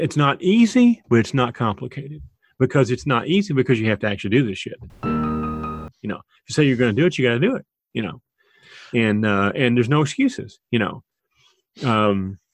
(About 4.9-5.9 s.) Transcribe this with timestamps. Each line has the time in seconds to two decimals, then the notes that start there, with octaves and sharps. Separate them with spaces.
5.03 D#2 D#3 G3 A#3 E6
5.23 D#6
5.43 D#6
5.63 D#6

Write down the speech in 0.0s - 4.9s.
It's not easy, but it's not complicated because it's not easy because you have to actually do this shit.